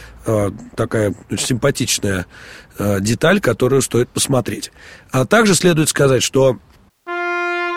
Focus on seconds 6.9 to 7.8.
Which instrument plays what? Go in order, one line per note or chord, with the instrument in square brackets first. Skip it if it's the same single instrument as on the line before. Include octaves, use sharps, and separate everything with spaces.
[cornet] F4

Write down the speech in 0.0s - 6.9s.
Э, такая очень симпатичная э, деталь, которую стоит посмотреть. А также следует сказать, что